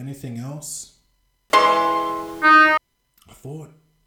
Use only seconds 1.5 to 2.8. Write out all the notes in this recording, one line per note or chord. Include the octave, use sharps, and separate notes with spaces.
E3 G#3 C6
D#4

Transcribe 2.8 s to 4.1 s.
I thought.